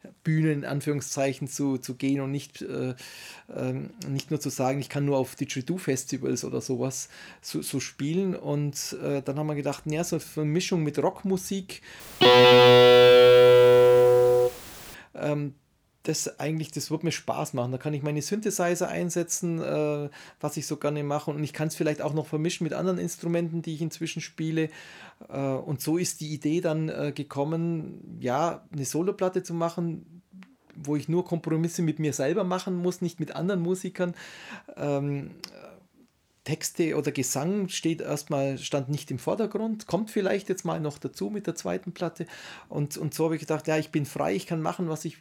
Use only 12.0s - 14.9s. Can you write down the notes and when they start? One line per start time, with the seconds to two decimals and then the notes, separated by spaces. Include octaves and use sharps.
12.22 F#4 B4